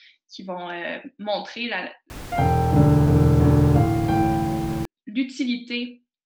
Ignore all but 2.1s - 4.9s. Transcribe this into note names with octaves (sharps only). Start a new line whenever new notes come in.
F5
E1 G5
D2 D3
E1
D2 D3
A1 F5
A2 E3 G5